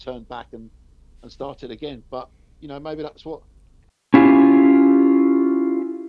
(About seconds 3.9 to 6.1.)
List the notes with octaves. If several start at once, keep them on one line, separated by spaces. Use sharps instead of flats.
C#4 E4 F4 G4 G#5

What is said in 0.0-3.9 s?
turned back and, and started again. But you know, maybe that's what